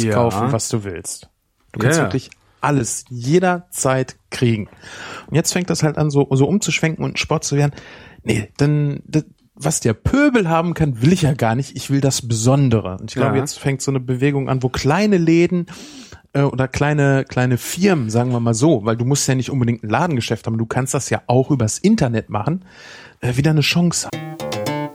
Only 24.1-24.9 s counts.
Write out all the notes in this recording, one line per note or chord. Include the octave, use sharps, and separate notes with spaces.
D#3
D2
G#2
D3